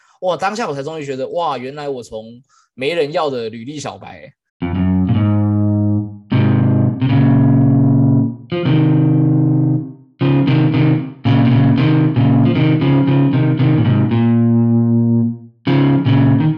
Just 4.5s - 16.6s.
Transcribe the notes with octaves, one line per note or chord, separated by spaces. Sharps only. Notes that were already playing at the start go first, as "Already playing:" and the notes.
F2
F#2
A#2
G#2
G#2 C3
C3
A#2 C#3
F3
C3 D#3
C#3 F3
C3 D#3
C3 D#3
A#2 C#3
C3
A#2 C#3
C3 D#3
A#2 C#3
F3
C3 D#3
C#3 F3
C#3 F3
C3 D#3
C3 D#3
A#2
G#2 C3
A#2
C#3 F3
A#2 C#3
D#3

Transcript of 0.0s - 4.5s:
哇，当下我才终于觉得，哇，原来我从没人要的履历小白，